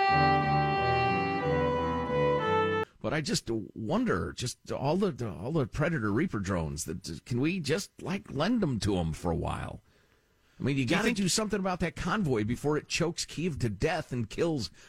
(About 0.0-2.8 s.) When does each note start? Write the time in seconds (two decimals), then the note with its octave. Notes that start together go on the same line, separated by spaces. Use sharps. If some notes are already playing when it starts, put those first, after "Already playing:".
Already playing: G4
0.10 E2 D3
0.42 D2 D3 G4
0.76 E2 B2
1.08 F#2 E3
1.42 E2 D3 B4
1.75 E2 C3 E3
2.07 D2 D3 B4
2.40 G2 E3 A4